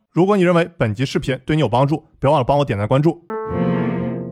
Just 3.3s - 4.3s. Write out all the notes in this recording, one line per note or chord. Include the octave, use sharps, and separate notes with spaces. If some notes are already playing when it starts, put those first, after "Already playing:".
Already playing: A3
E2 C3 F3 A#3